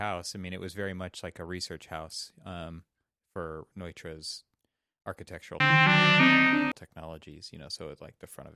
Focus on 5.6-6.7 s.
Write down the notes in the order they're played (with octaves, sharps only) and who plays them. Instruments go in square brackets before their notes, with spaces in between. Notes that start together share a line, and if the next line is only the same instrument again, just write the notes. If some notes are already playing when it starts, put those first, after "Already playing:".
Already playing: [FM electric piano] D3 [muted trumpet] C4
[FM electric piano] D#3
[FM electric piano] F#3 [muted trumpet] D4
[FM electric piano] C4 [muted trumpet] D#4
[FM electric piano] D4